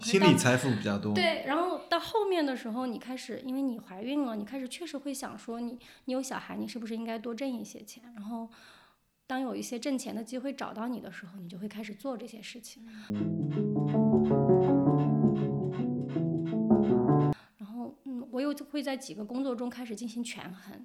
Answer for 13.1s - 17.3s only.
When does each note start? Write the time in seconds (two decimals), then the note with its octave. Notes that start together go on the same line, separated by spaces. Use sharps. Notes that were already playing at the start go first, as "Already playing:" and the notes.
Already playing: G#2
13.20 E3
13.39 D3
13.56 G#3
13.76 D3
13.94 A3
14.12 D2
14.30 C#3
14.49 F#3
14.68 C#4
14.86 D3
15.05 A3
15.23 C#2
15.41 C#3
15.60 F#3
15.79 B3
15.97 C#3
16.16 E3
16.33 E3
16.52 A3
16.70 C#2
16.89 B2
17.08 D3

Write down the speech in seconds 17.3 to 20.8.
然后，嗯，我又会在几个工作中开始进行权衡。